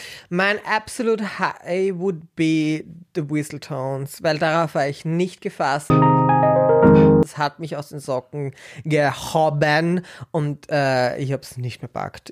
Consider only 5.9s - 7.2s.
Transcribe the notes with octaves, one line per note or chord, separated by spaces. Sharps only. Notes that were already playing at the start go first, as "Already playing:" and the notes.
Already playing: C3 D#3 C4 D#4 G#4 D#6
A#5
G#5
D#5
C5
A#4
F2 D#3 G#3 A#4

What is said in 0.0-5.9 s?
Mein absolute High would be the Whistle Tones, weil darauf war ich nicht gefasst.